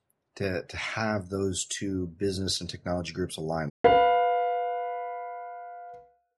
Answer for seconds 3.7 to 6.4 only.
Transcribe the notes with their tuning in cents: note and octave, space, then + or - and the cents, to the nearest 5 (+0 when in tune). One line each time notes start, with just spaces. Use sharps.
B4 +0 F5 +10